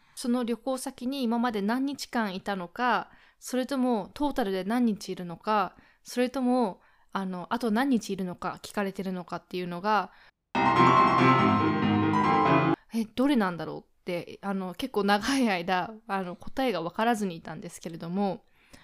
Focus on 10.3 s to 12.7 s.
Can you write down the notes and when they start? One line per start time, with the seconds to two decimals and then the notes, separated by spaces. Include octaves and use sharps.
10.55 C2 A#5
10.65 C6
10.76 C3 F3 C6
10.87 C#6
10.97 C2 C6
11.07 C6
11.18 C3 F3 C6
11.39 G#2 C6
11.60 D#3
11.82 G#2
12.02 D#3
12.13 B5
12.24 F2 C6
12.45 C#3 E3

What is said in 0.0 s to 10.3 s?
その旅行先に今まで何日間いたのか、それともトータルで何日いるのか、それとも、あの、あと何日いるのか聞かれてるのかっていうのが、